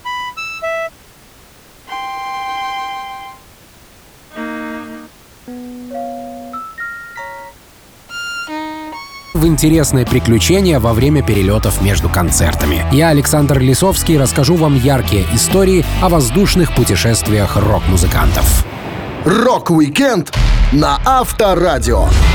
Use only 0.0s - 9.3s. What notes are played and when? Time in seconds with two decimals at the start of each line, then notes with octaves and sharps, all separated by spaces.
0.05 B5
0.37 E6
0.63 E5
1.88 G5 C6
4.32 A#3 D#4
5.48 B3
5.91 C#5 F5
6.53 E6
6.78 F6 A#6
7.16 C#5 A#5 B6
8.11 F6
8.50 D#4
8.95 C#6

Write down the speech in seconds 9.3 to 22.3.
в интересные приключения во время перелетов между концертами. Я, Александр Лисовский, расскажу вам яркие истории о воздушных путешествиях рок-музыкантов. Рок-викенд на Авторадио.